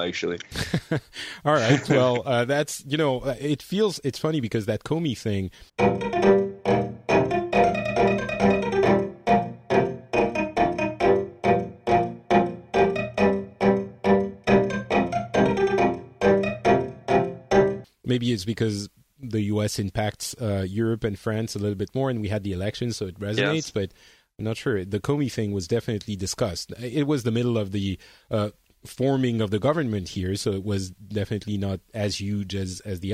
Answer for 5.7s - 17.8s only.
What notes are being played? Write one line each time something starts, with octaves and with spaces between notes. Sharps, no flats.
G2 F3 C4 A#4
A#4
F4
G2 G3 A#3 G4
G2 D#3 A#3
F2 C3 D#3 C4 D#4
F4
G2 F3 A#3 D#5
F5
D#5
D#5
A#2 G3 A#3 F5
D#5
C5
D#5
G2 G3 C4 F5
D#5
A#4
G4
F2 D#3 G3 C4 F4
A#2 F3 A#3
C3 F3 A#3
A#2 A#3 D#4
D#4
F2 D#3 A#3 F4
D#4
G2 G3 C4 F4
G2 F3 A#3
A#2 F3 A#3
A#2 F3 C4
A#2 F3 A#3 G4
D#5
G2 G3 C4 D#5
G2 G3 C4
G2 G3 A#3
C3 D#3 G3 A#3 D#5
C5
F2 F3 C4 D#5
F5
F2 C3 D#3 C5
A#4
G4
G4
F2 F3 C4
G2 D#3 G3 C5
D#5
F2 C3 F3 A#3 F5
C3 F3 C4
C3 D#3 G3 C4 G4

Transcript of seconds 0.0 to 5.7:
Actually. All right. Well, uh, that's you know, uh, it feels it's funny because that Comey thing.